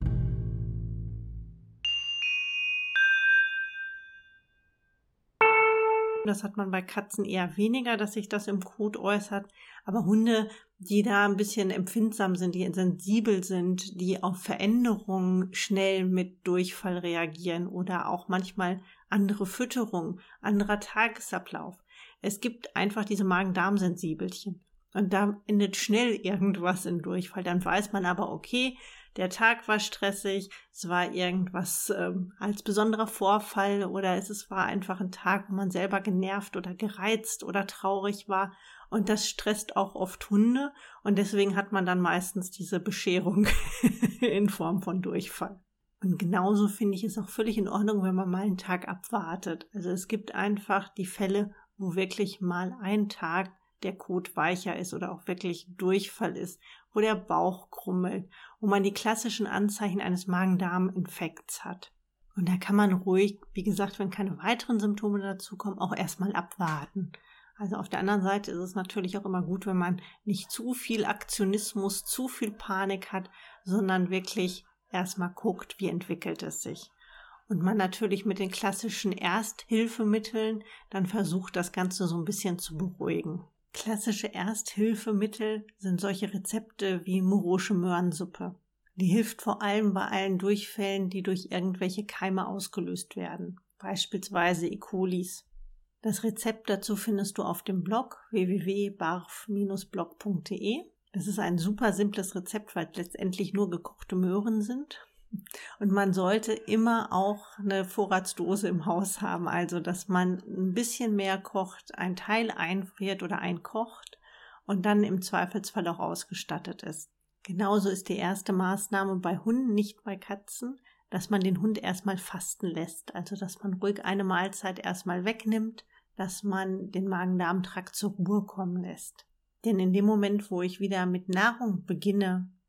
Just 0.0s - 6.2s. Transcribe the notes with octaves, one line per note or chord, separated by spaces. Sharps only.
A1 B2
F7
D#7
G6
A4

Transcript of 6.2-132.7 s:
Das hat man bei Katzen eher weniger, dass sich das im Kot äußert. Aber Hunde, die da ein bisschen empfindsam sind, die sensibel sind, die auf Veränderungen schnell mit Durchfall reagieren oder auch manchmal andere Fütterung, anderer Tagesablauf. Es gibt einfach diese Magen-Darm-Sensibelchen. Und da endet schnell irgendwas in Durchfall. Dann weiß man aber, okay, der Tag war stressig, es war irgendwas ähm, als besonderer Vorfall oder es war einfach ein Tag, wo man selber genervt oder gereizt oder traurig war. Und das stresst auch oft Hunde. Und deswegen hat man dann meistens diese Bescherung in Form von Durchfall. Und genauso finde ich es auch völlig in Ordnung, wenn man mal einen Tag abwartet. Also es gibt einfach die Fälle, wo wirklich mal ein Tag der Kot weicher ist oder auch wirklich Durchfall ist, wo der Bauch krummelt, wo man die klassischen Anzeichen eines Magen-Darm-Infekts hat. Und da kann man ruhig, wie gesagt, wenn keine weiteren Symptome dazukommen, auch erstmal abwarten. Also auf der anderen Seite ist es natürlich auch immer gut, wenn man nicht zu viel Aktionismus, zu viel Panik hat, sondern wirklich erstmal guckt, wie entwickelt es sich. Und man natürlich mit den klassischen Ersthilfemitteln dann versucht, das Ganze so ein bisschen zu beruhigen. Klassische Ersthilfemittel sind solche Rezepte wie morosche Möhrensuppe. Die hilft vor allem bei allen Durchfällen, die durch irgendwelche Keime ausgelöst werden, beispielsweise E. colis. Das Rezept dazu findest du auf dem Blog www.barf-blog.de. Es ist ein super simples Rezept, weil es letztendlich nur gekochte Möhren sind und man sollte immer auch eine Vorratsdose im Haus haben, also dass man ein bisschen mehr kocht, ein Teil einfriert oder einkocht und dann im Zweifelsfall auch ausgestattet ist. Genauso ist die erste Maßnahme bei Hunden, nicht bei Katzen, dass man den Hund erstmal fasten lässt, also dass man ruhig eine Mahlzeit erstmal wegnimmt, dass man den Magen-Darm-Trakt zur Ruhe kommen lässt. Denn in dem Moment, wo ich wieder mit Nahrung beginne,